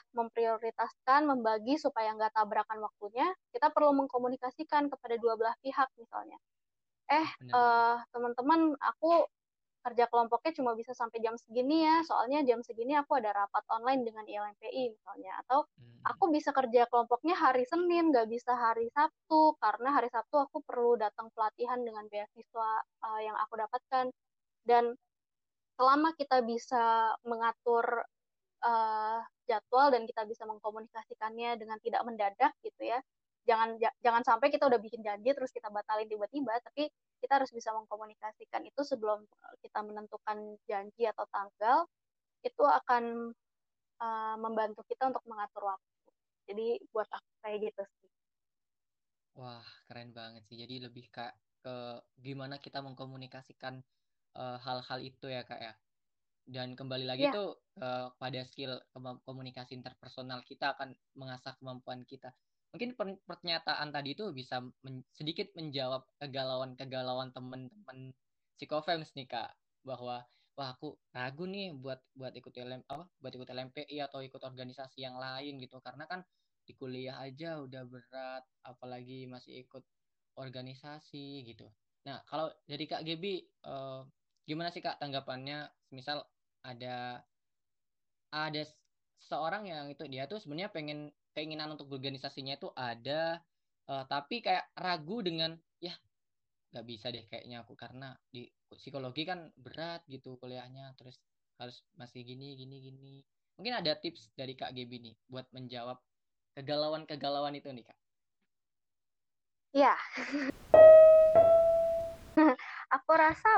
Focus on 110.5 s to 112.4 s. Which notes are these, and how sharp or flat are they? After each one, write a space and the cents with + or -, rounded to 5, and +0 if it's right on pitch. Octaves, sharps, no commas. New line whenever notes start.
D#5 +30
E5 +10